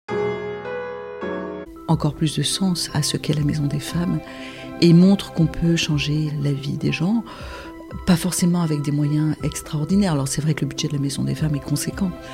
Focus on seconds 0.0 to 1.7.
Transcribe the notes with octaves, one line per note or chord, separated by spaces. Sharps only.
E2 B2 F#3 G#4
B4
E2 D#3 F#3 C#5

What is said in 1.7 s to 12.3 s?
encore plus de sens à ce qu'est la Maison des Femmes et montrent qu'on peut changer la vie des gens pas forcément avec des moyens extraordinaires. Alors c'est vrai que le budget de la Maison des Femmes est conséquent.